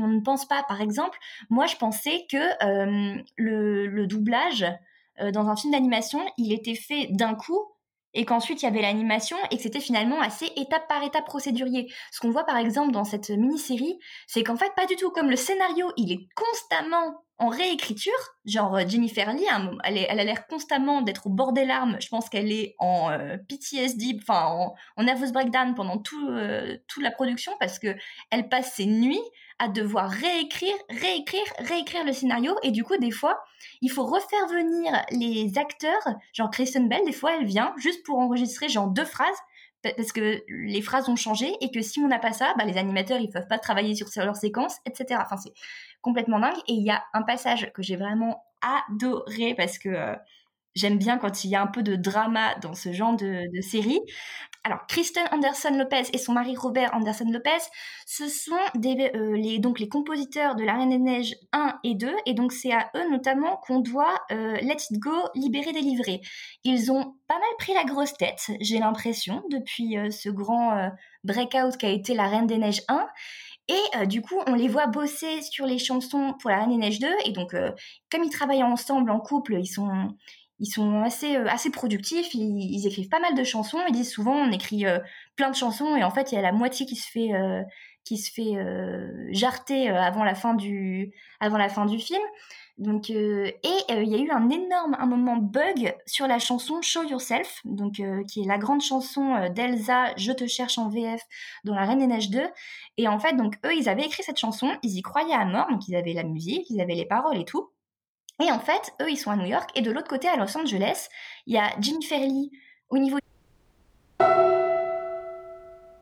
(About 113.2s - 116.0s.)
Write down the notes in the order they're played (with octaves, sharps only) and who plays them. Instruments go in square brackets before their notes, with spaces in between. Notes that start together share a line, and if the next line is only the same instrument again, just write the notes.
[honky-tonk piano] F#4 E5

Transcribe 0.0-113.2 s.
on ne pense pas. Par exemple, moi, je pensais que euh, le, le doublage euh, dans un film d'animation, il était fait d'un coup et qu'ensuite il y avait l'animation et que c'était finalement assez étape par étape procédurier. Ce qu'on voit par exemple dans cette mini-série, c'est qu'en fait pas du tout comme le scénario, il est constamment en réécriture, genre euh, Jennifer Lee, elle, a l'air constamment d'être au bord des larmes. Je pense qu'elle est en euh, PTSD, enfin en, en, nervous breakdown pendant tout euh, toute la production parce que elle passe ses nuits à devoir réécrire, réécrire, réécrire le scénario. Et du coup des fois il faut refaire venir les acteurs, genre Kristen Bell, des fois elle vient juste pour enregistrer genre deux phrases parce que les phrases ont changé et que si on n'a pas ça, bah, les animateurs ils peuvent pas travailler sur leur séquence, etc. Enfin c'est complètement dingue. Et il y a un passage que j'ai vraiment adoré parce que euh, j'aime bien quand il y a un peu de drama dans ce genre de, de série. Alors, Kristen Anderson Lopez et son mari Robert Anderson Lopez, ce sont des, euh, les, donc les compositeurs de La Reine des Neiges 1 et 2, et donc c'est à eux notamment qu'on doit euh, Let It Go, Libérer, Délivrer. Ils ont pas mal pris la grosse tête, j'ai l'impression, depuis euh, ce grand euh, breakout qu'a été La Reine des Neiges 1. Et euh, du coup, on les voit bosser sur les chansons pour La Reine des Neiges 2. Et donc, comme ils travaillent ensemble en couple, ils sont ils sont assez euh, assez productifs, ils, ils, écrivent pas mal de chansons, ils disent souvent on écrit euh, plein de chansons et en fait il y a la moitié qui se fait euh, qui se fait jarter avant la fin du avant la fin du film. Donc et il y a eu un énorme un moment bug sur la chanson Show Yourself, donc qui est la grande chanson d'Elsa Je te cherche en VF dans La Reine des Neiges 2 et en fait donc eux ils avaient écrit cette chanson, ils y croyaient à mort, donc ils avaient la musique, ils avaient les paroles et tout. Et en fait, eux, ils sont à New York. Et de l'autre côté, à Los Angeles, il y a Jennifer Lee. Au niveau